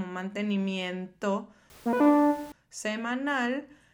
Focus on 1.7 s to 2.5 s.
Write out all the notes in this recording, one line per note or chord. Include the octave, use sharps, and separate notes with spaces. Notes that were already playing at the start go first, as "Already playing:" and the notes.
A#3
B4
D4